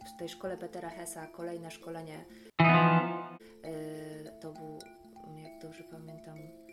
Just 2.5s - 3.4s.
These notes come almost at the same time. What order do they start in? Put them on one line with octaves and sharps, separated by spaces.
E3 D#4 B3 F3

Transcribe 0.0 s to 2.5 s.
w tej szkole Petera Hessa kolejne szkolenie